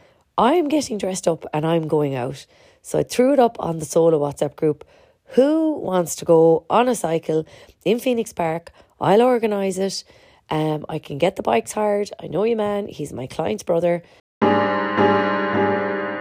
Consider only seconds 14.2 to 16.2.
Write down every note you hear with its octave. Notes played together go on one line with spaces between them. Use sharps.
G#2 G3 D4 G#4
G#2 G3 D4 G#4
G#2 G3 D4 G#4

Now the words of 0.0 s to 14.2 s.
I'm getting dressed up and I'm going out. So I threw it up on the solo WhatsApp group. Who wants to go on a cycle in Phoenix Park I'll organise it. Um, I can get the bikes hired. I know you, man. He's my client's brother.